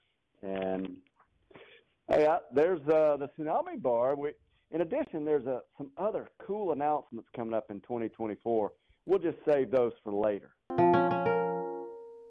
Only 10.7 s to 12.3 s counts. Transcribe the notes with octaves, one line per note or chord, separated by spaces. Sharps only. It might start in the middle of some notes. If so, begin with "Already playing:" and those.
Already playing: C4 F4
F3
C#4
C#4
A#4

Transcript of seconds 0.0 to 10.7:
And hey, I, there's uh, the Tsunami Bar. We, in addition, there's a, some other cool announcements coming up in 2024. We'll just save those for later.